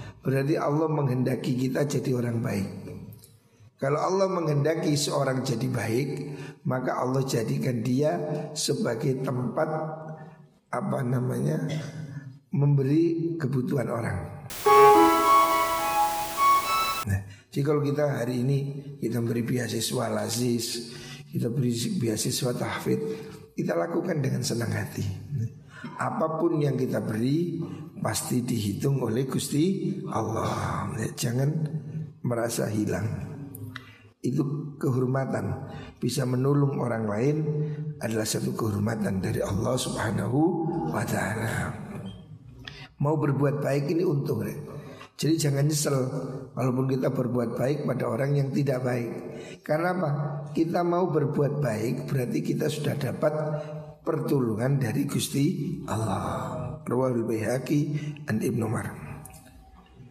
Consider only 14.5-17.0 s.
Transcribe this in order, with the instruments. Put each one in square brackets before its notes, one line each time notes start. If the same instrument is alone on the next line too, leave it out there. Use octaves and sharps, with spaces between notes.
[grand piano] G#4 [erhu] C#6
[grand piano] E4 [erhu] B5
[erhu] C#6
B5
G#5
C#6
E6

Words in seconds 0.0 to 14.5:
Berarti Allah menghendaki kita jadi orang baik. Kalau Allah menghendaki seorang jadi baik, maka Allah jadikan dia sebagai tempat apa namanya memberi kebutuhan orang.